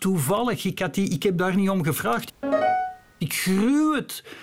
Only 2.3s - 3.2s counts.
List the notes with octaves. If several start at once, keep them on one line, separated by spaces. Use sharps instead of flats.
C#4
D#5
F#5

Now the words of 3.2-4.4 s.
Ik gruw het